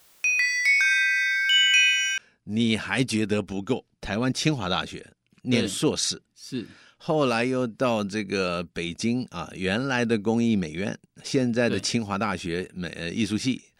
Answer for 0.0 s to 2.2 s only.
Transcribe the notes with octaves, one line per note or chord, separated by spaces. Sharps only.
D#7
B6
C#7
G6
F#7
D#7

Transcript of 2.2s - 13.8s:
你还觉得不够？台湾清华大学念硕士。是。后来又到这个北京啊，原来的工艺美院，现在的清华大学美艺术系，